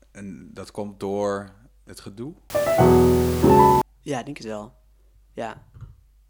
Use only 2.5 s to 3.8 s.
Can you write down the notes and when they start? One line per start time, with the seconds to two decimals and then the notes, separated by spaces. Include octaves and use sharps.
2.55 D5
2.66 E5
2.78 E2 B2 F#3 F#5
3.43 C#2 C#3 F#3
3.50 A5
3.59 B5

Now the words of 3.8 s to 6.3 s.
Ja, ik denk het wel. Ja.